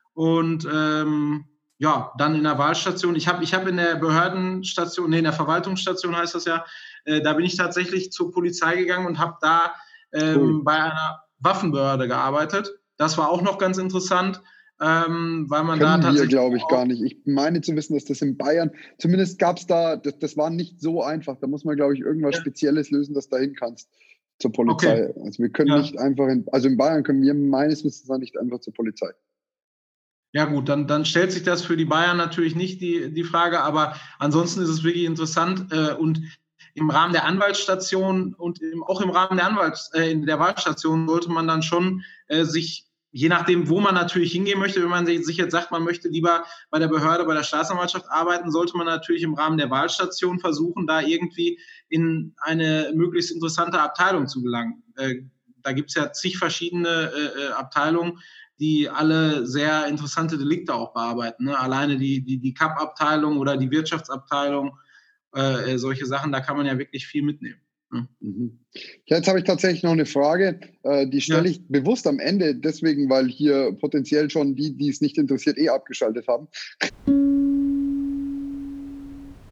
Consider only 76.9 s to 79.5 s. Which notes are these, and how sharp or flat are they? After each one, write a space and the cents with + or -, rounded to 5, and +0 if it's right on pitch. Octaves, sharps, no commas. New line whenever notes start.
C#4 +15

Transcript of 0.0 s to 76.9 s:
Und ähm, ja, dann in der Wahlstation. Ich habe ich hab in der Behördenstation, nee, in der Verwaltungsstation heißt das ja, äh, da bin ich tatsächlich zur Polizei gegangen und habe da ähm, cool. bei einer Waffenbehörde gearbeitet. Das war auch noch ganz interessant ähm, weil man Können da tatsächlich. glaube ich, gar nicht. Ich meine zu wissen, dass das in Bayern, zumindest gab es da, das, das war nicht so einfach. Da muss man, glaube ich, irgendwas ja. Spezielles lösen, dass du dahin kannst zur Polizei. Okay. Also wir können ja. nicht einfach in, also in Bayern können wir meines Wissens nicht einfach zur Polizei. Ja gut, dann, dann stellt sich das für die Bayern natürlich nicht die, die Frage, aber ansonsten ist es wirklich interessant äh, und im Rahmen der Anwaltsstation und im, auch im Rahmen der Anwalts, äh, in der Wahlstation sollte man dann schon äh, sich je nachdem, wo man natürlich hingehen möchte, wenn man sich jetzt sagt, man möchte lieber bei der Behörde, bei der Staatsanwaltschaft arbeiten, sollte man natürlich im Rahmen der Wahlstation versuchen, da irgendwie in eine möglichst interessante Abteilung zu gelangen. Äh, da gibt's ja zig verschiedene äh, äh Abteilungen, die alle sehr interessante Delikte auch bearbeiten. Ne? Alleine die, die, die CAP-Abteilung oder die Wirtschaftsabteilung, äh, äh, solche Sachen, da kann man ja wirklich viel mitnehmen. Mhm. Jetzt habe ich tatsächlich noch eine Frage, äh, die stelle ich bewusst am Ende, deswegen, weil hier potenziell schon die, die es nicht interessiert, eh abgeschaltet haben.